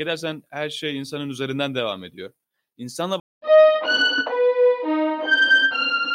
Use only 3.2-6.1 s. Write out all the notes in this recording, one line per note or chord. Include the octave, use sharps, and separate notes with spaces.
D#5
F#6
B4
D#4
G6
F6